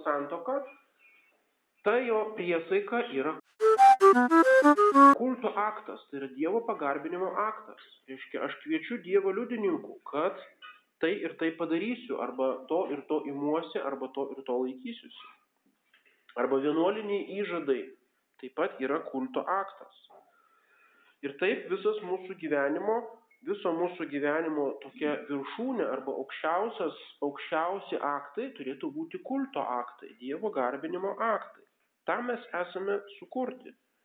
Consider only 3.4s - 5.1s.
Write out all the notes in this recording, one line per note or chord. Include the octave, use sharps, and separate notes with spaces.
A4
G5
G4
B3
E4
C5
D4
G#4
C#4